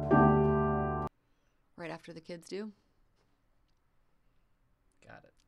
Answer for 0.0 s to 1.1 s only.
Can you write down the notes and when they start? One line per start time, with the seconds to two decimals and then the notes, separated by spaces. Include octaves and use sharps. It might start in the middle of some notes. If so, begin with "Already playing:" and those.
Already playing: D2 D3
0.11 D2 D3 G4